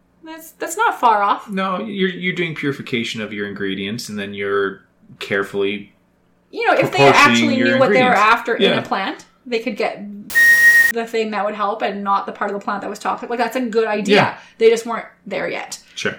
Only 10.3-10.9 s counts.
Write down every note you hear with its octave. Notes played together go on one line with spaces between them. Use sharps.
A#6